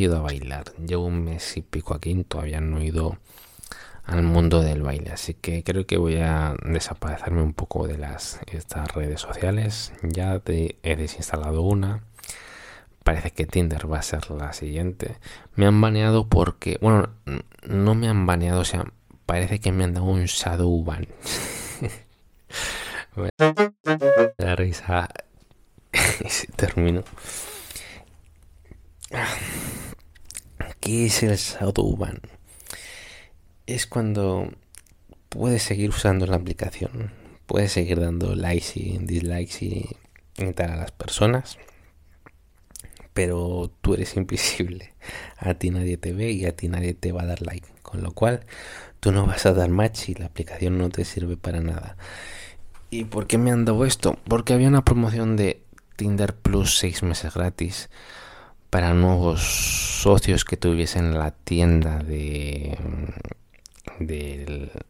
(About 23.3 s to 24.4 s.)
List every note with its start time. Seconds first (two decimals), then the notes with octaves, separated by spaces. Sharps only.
23.41 D#3
23.57 G#3
23.87 D#3
24.02 C#3 C#5
24.17 A#2